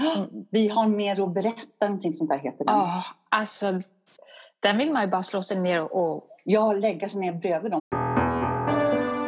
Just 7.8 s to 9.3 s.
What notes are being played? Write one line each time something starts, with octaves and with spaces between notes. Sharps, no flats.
E1
E2
E1
A1 D4 D5
B3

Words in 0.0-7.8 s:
Vi har mer att berätta, någonting sånt där heter den. Ja, alltså den vill man ju bara slå sig ner och, Ja, lägga sig ner bredvid dem